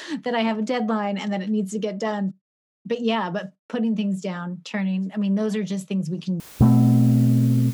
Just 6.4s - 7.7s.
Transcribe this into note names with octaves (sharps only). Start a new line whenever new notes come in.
B2 A3 A#3 C4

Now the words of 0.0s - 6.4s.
that i have a deadline and that it needs to get done but yeah but putting things down turning i mean those are just things we can